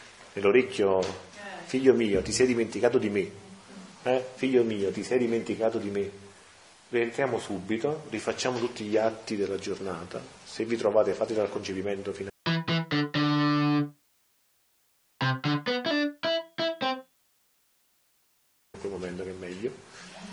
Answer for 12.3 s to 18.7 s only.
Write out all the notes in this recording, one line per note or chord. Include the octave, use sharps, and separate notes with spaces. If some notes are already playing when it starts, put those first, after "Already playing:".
E3
E3
D3
D3
C3
D3
B3
E4
D4
E4
E4
C4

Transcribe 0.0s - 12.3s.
nell'orecchio, figlio mio, ti sei dimenticato di me, eh? figlio mio, ti sei dimenticato di me. Rientriamo subito, rifacciamo tutti gli atti della giornata, se vi trovate fate dal concepimento fino